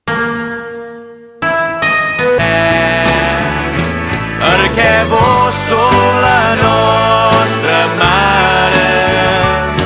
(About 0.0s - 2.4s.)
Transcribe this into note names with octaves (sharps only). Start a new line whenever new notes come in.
A#3
E4
D#5
B3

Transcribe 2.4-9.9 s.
Perquè vos sou la nostra Mare,